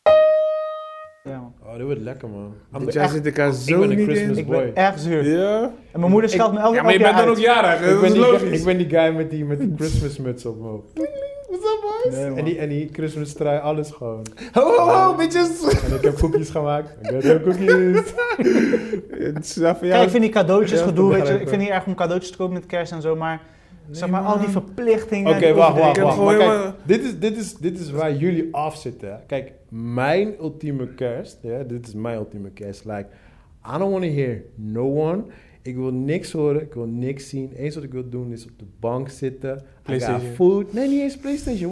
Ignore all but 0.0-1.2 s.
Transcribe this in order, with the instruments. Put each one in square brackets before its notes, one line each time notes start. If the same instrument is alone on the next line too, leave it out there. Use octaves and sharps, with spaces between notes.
[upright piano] D#5